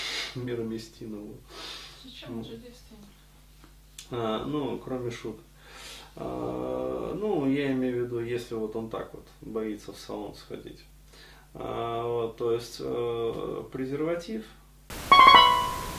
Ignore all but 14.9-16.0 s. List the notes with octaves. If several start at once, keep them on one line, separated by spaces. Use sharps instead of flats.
C#6
C6
C#6
B5